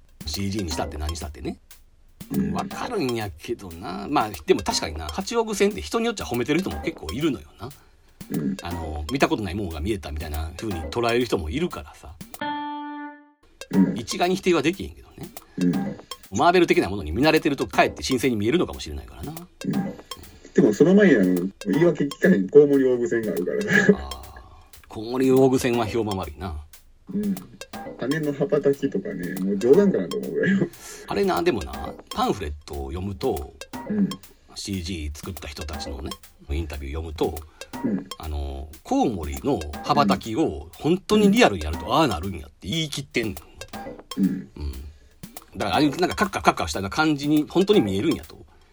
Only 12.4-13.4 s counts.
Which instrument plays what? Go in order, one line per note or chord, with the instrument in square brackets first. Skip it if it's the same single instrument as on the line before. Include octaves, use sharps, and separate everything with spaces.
[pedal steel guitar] D4